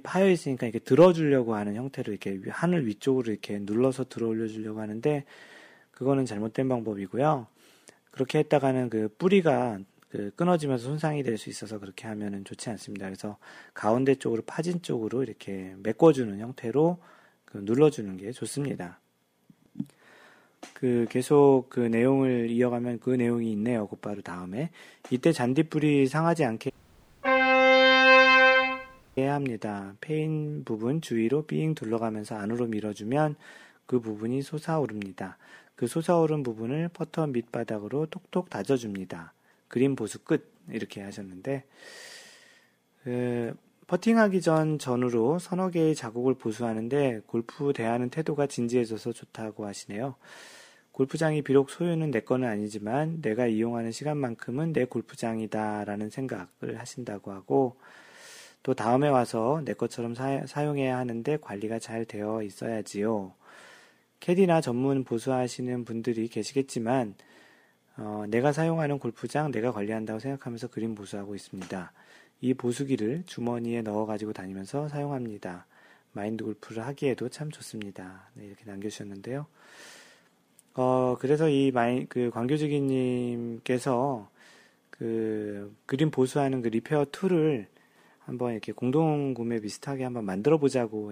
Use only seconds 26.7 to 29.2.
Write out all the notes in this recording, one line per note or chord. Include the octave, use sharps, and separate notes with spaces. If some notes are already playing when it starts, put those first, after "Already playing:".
C4 C5